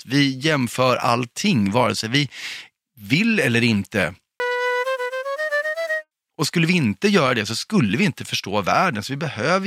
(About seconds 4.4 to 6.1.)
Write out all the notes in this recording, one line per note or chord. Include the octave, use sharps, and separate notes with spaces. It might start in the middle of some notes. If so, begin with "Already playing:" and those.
Already playing: B4
C5
B4
C5
C#5
D#5
D5
D#5
E5
D#5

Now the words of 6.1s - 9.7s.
Och skulle vi inte göra det så skulle vi inte förstå världen, så vi behöver